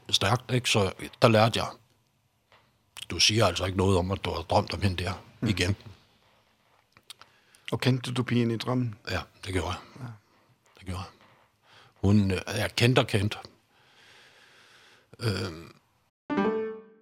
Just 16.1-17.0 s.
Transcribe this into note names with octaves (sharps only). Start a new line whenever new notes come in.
D4
G3
A3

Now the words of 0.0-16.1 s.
stærkt, ikke? så der lærte jeg. Du siger altså ikke noget om, at du har drømt om hende der mm. igen. Og kendte du pigen i drømmen? Ja, det gjorde jeg. Ja. Det gjorde jeg. Hun, jeg kendt og kendt. Øh,